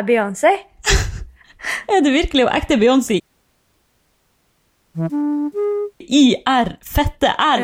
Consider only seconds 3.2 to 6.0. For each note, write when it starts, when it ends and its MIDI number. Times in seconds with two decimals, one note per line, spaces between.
4.96 5.06 52
5.11 5.47 62
5.54 5.84 68